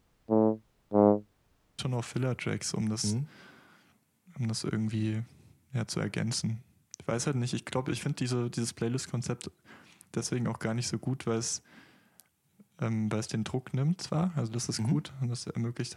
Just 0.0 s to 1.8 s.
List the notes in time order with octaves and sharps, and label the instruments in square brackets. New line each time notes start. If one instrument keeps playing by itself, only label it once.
[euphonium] A2
G#2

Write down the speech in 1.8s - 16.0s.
schon auch Filler-Tracks, um das, mhm. um das irgendwie ja, zu ergänzen weiß halt nicht, ich glaube, ich finde diese, dieses Playlist-Konzept deswegen auch gar nicht so gut, weil es, ähm, weil es den Druck nimmt zwar, also das ist mhm. gut und das ermöglicht